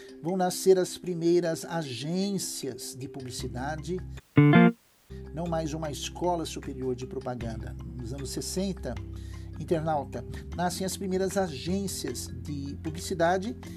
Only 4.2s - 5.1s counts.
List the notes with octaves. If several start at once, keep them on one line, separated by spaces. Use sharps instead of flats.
D3
F3 A#3 F4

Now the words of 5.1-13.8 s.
não mais uma escola superior de propaganda. Nos anos 60, internauta, nascem as primeiras agências de publicidade